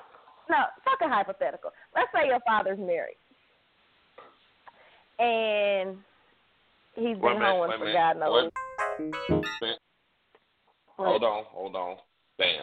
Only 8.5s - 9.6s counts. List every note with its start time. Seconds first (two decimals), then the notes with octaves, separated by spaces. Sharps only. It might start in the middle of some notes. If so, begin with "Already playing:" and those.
8.56 C5
8.78 G#4 C5 C#5 D#5 E5 F#5
8.99 D#3
9.13 B4 C#5 C#6 D#6 E6 F#6
9.29 F2 A#2 D#3 G#3 A#3
9.43 A5 D#6 F6 A#6 B6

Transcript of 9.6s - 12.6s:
minute. Hold on, hold on. Bam.